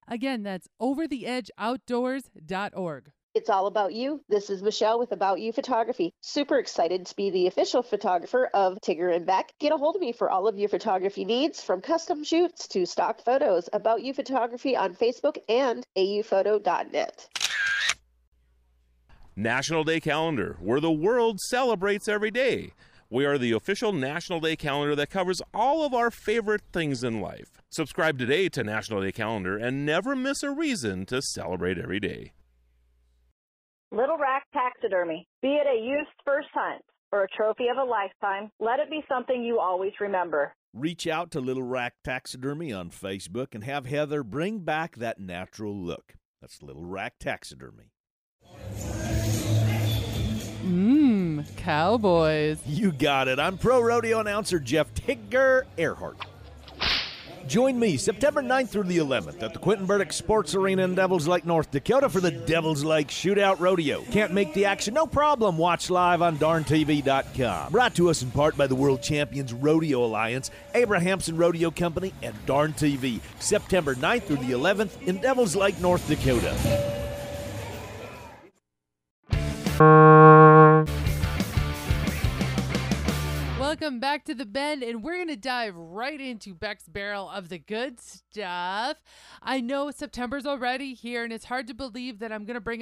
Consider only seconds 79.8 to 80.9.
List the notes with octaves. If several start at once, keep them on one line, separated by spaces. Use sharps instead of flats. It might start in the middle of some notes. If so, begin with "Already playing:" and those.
Already playing: D#3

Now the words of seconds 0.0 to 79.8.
Again, that's overtheedgeoutdoors.org. It's all about you. This is Michelle with About You Photography. Super excited to be the official photographer of Tigger and Beck. Get a hold of me for all of your photography needs, from custom shoots to stock photos. About You Photography on Facebook and auphoto.net. National Day Calendar, where the world celebrates every day. We are the official National Day Calendar that covers all of our favorite things in life. Subscribe today to National Day Calendar and never miss a reason to celebrate every day. Little Rack Taxidermy. Be it a youth's first hunt or a trophy of a lifetime, let it be something you always remember. Reach out to Little Rack Taxidermy on Facebook and have Heather bring back that natural look. That's Little Rack Taxidermy. Mmm, cowboys. You got it. I'm pro rodeo announcer Jeff Tigger Earhart. Join me September 9th through the 11th at the Quentin Burdick Sports Arena in Devils Lake, North Dakota for the Devils Lake Shootout Rodeo. Can't make the action? No problem. Watch live on darntv.com. Brought to us in part by the World Champions Rodeo Alliance, Abrahamson Rodeo Company, and Darn TV. September 9th through the 11th in Devils Lake, North Dakota.